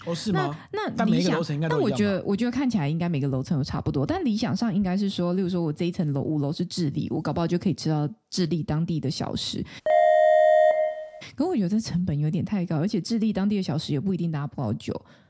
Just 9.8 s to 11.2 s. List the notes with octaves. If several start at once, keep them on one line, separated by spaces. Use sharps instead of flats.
D#5 F5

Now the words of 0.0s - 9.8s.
哦，是吗？那那但每个楼层应该。但我觉得，我觉得看起来应该每个楼层都差不多。但理想上应该是说，例如说我这一层楼五楼是智利，我搞不好就可以吃到智利当地的小食。